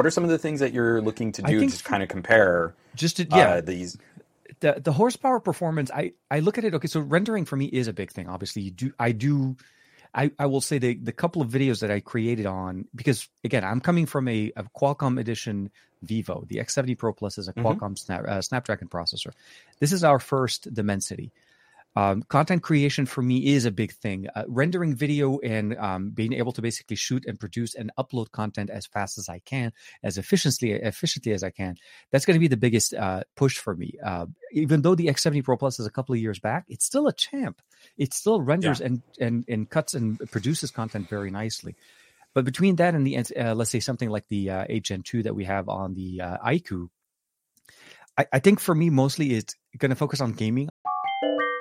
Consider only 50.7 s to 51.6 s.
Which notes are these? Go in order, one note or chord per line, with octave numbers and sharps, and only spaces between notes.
F#5 G#5 C#6 D6
G5 C7 G7
D4 B4 C5 D#5 E5 F#7
B4 D6 G6 A#6 C7 G7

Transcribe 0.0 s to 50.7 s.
What are some of the things that you're looking to do to kind of compare? Just to, yeah, uh, these. The, the horsepower performance, I, I look at it. Okay, so rendering for me is a big thing. Obviously, you do I do I, I will say the the couple of videos that I created on because again I'm coming from a, a Qualcomm edition Vivo. The X70 Pro Plus is a mm-hmm. Qualcomm mm-hmm. Snap, uh, Snapdragon processor. This is our first Dimensity. Um, content creation for me is a big thing. Uh, rendering video and um, being able to basically shoot and produce and upload content as fast as I can, as efficiently efficiently as I can. That's going to be the biggest uh, push for me. Uh, even though the X70 Pro Plus is a couple of years back, it's still a champ. It still renders yeah. and and and cuts and produces content very nicely. But between that and the uh, let's say something like the uh, 8 Gen 2 that we have on the uh, iQOO, I, I think for me mostly it's going to focus on gaming.